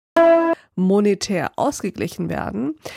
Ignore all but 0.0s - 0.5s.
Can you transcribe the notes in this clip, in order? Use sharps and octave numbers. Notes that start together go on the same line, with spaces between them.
E4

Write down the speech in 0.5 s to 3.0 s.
monetär ausgeglichen werden.